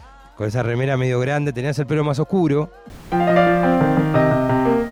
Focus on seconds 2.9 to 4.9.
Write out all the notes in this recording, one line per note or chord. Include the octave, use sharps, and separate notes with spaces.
F3 G5
F5
F3 D#5
D5 F5
F3
C4
D#3
D#3
C3 D#5
C3
C3
A#3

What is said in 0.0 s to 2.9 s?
Con esa remera medio grande, tenías el pelo más oscuro.